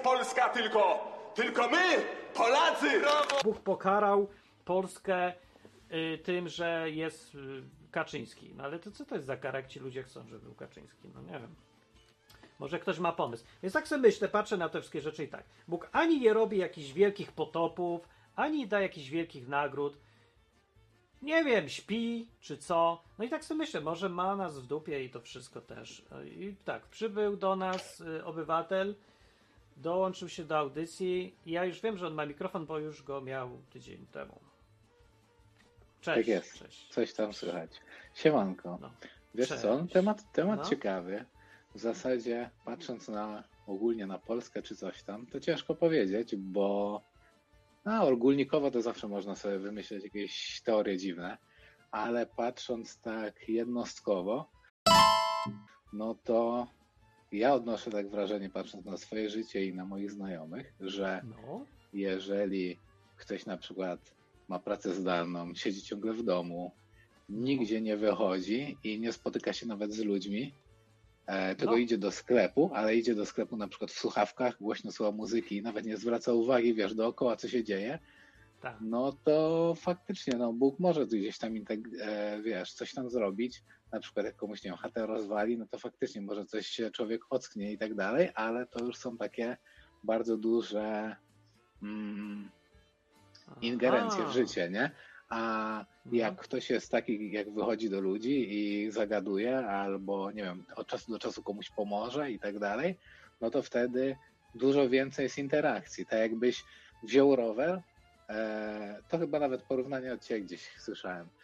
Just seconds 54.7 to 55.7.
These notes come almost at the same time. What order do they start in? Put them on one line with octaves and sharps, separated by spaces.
E5 B5 A5 C6